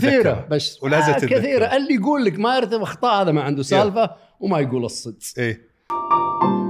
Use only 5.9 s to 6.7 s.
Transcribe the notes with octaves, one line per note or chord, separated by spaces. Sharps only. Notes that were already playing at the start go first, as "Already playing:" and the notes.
Already playing: A#5 D6
A#5 D6
A#2 G3 C4 D#4 A5 C6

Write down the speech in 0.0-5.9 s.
كثيرة؟ بس ولا زلت آه. كثيرة. اللي يقول لك ما يرتب أخطاء هذا ما عنده سالفة وما يقول الصدق. إيه.